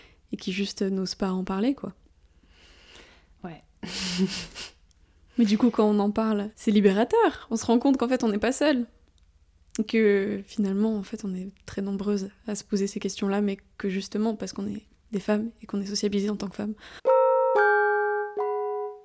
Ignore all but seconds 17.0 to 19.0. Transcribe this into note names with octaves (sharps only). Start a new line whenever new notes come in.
A#4 C5 A#5 E6
G#4 G#5 D6 F6 G6
G#4 F#5 B5